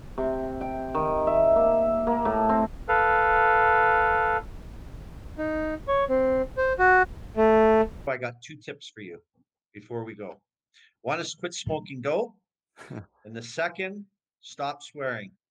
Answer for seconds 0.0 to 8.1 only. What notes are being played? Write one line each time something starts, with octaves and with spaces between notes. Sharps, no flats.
C3
G5
D#3
E5
A#3
A#3
A2
C4
A4 B4 F5
D#4
C#5
C4
C5
F#4
A3